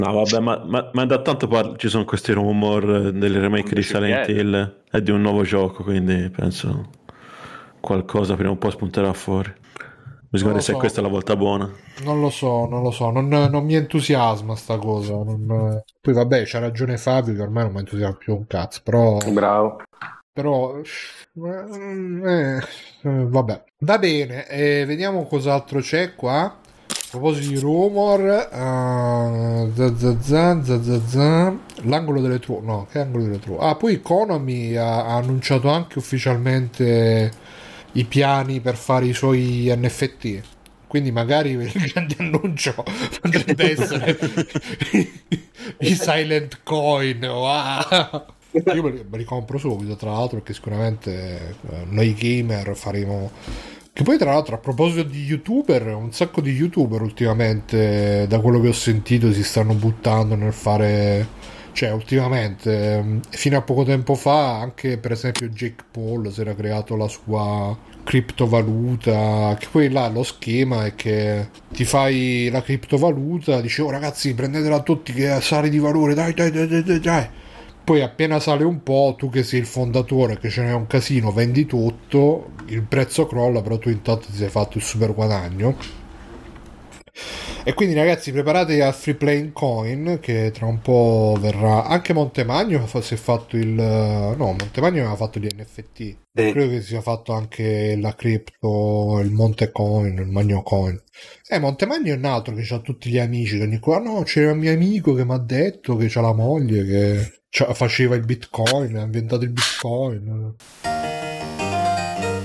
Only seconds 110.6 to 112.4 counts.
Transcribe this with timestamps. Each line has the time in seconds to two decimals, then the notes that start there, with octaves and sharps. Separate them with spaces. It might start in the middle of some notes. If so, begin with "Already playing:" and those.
110.84 D#2 F5 A#5
111.03 D#3
111.22 D#3
111.41 D#2
111.59 G2 D#4 G4
111.72 F4
111.78 F3
111.85 C5 F5
111.97 F3 D#5 G5
112.16 G2
112.22 A#4 D#5